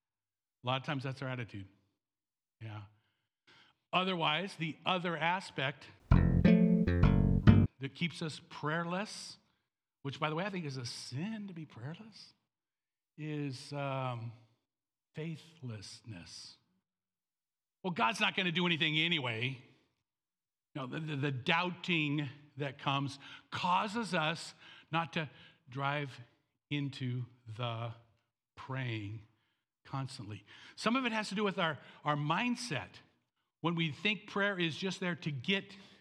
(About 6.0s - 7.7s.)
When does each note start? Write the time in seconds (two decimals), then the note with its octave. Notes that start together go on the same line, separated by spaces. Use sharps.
6.11 F1 E2
6.45 F3 F#3 G#3 A3
6.87 F2
7.02 F#1 A2
7.47 A1 G2 D3 A#3